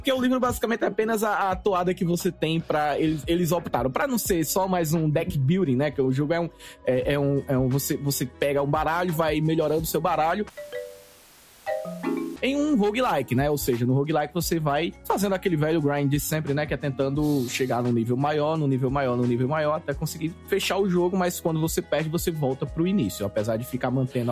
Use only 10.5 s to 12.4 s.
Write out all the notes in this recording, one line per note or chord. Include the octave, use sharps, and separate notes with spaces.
D5
B4 D5
C5 D5 D#5 G5
F3
B3 C#4 E4 F4 G4 G#4
E4